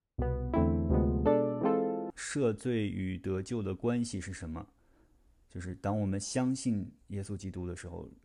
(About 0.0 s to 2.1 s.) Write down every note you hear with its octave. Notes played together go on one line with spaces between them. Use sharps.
C2 B2 B3
E2 D3 A3 C4 E4
D2 C3 F3 G#3 B3
B2 G#3 D4 A4 D5
E3 G#3 C4 F4 A4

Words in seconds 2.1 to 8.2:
赦罪与得救的关系是什么？就是当我们相信耶稣基督的时候，